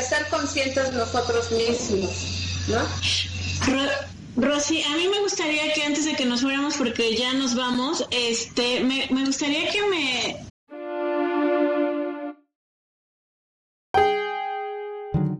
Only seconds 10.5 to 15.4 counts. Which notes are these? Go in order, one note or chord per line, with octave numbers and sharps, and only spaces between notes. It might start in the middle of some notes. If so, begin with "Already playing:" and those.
D4 F4
G#4 G5
D3 D#3 F#3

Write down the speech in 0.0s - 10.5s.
ser conscientes nosotros mismos, ¿no? Rosy, a mí me gustaría que antes de que nos fuéramos, porque ya nos vamos, este, me, me gustaría que me,